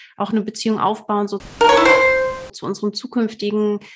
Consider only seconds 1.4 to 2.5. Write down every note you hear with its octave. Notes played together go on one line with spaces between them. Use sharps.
A#4
C#5
E4
C5